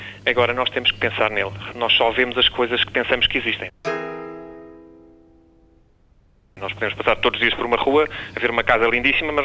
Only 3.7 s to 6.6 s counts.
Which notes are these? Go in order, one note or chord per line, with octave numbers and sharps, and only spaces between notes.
E3 C4 G#4 A#4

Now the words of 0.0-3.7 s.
Agora, nós temos que pensar nele. Nós só vemos as coisas que pensamos que existem.